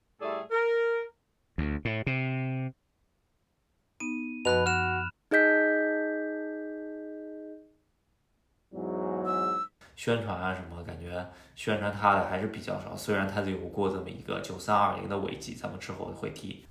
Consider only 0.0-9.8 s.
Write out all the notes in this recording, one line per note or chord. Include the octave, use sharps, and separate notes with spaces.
A2 G3 A3 G#4 A4 D5
A#4
D2
A2
C3
B3 D#4 D#7
F#2 B2 F3 B5 F#6 F7
F#4 F6 F#6 E7
D#4 G#4 D#5 G6 B6
E2 G#2 F#3
E6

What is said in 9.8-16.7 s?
宣传啊什么，感觉宣传他的还是比较少。虽然他有过这么一个九三二零的伟绩，咱们之后会提。